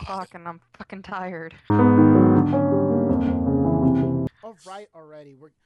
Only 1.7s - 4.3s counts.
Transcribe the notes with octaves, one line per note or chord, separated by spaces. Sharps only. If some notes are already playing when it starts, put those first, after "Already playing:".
Already playing: G#2 D#4
B3
D#3
F#3
D3
C#4
G3
A#3
F2
F2
C#3
E3
C3
C3